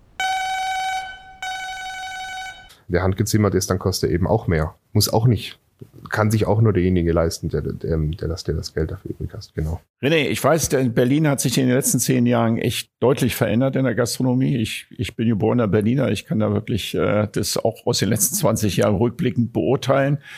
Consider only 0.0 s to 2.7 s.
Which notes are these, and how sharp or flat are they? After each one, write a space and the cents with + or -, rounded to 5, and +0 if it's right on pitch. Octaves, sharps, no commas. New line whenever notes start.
F#5 +40
F#5 +30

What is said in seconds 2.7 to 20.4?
der handgezimmert ist, dann kostet er eben auch mehr. Muss auch nicht kann sich auch nur derjenige leisten, der, der, der, das, der das Geld dafür übrig hat. Genau. René, ich weiß, Berlin hat sich in den letzten zehn Jahren echt deutlich verändert in der Gastronomie. Ich, ich bin geborener Berliner. Ich kann da wirklich äh, das auch aus den letzten 20 Jahren rückblickend beurteilen.